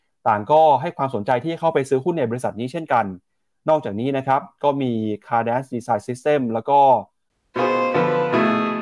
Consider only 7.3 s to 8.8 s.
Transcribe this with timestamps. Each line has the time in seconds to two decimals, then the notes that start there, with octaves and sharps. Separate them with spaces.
7.55 B2 B3 F4 G#4 C5
7.94 D3 F3 B3 F4 A4 B4
8.32 B2 A3 E4 G#4